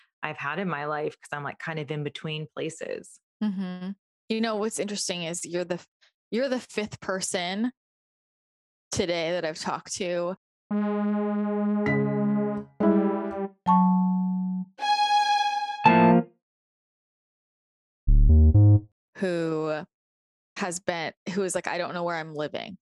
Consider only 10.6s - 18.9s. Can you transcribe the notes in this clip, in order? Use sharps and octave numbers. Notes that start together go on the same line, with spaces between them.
G#3
C#3 B6
G3 G#3 E4
F#3 A5 C#6
G#5
A2 F3 A#3 A5
D1
D#2
G#2